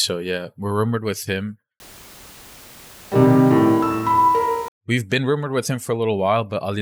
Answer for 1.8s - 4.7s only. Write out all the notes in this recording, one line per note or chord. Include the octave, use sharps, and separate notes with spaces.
C3 D#3 G3
A2
E6
B5
A#4